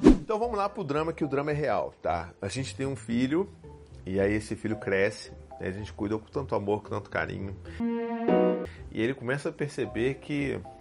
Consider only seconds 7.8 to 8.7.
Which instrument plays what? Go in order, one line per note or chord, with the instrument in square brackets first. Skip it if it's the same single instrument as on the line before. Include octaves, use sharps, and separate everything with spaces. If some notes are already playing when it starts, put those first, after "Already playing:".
Already playing: [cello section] A#3
[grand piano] F#3 B3 D#4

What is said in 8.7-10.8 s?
e ele começa a perceber que